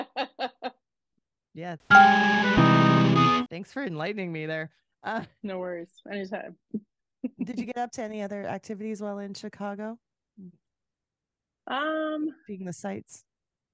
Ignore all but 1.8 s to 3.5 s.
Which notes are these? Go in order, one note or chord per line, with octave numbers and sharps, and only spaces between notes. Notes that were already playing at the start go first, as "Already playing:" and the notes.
G3 G#3 G5 G#5 F6
B4
C3 E3 D#4
B3 G#4 D#6